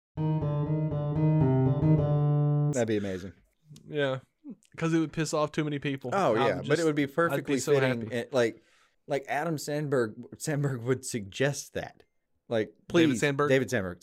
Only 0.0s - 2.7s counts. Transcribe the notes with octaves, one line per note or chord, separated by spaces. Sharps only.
D#3
D3
D#3
D3
D#3
C3
D3
D#3
D3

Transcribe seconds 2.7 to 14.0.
That'd be amazing. yeah, because it would piss off too many people. Oh yeah, but it would be perfectly so fitting. happy. It- like, like Adam Sandberg. Sandberg would suggest that. Like, please, David Sandberg? David Sandberg.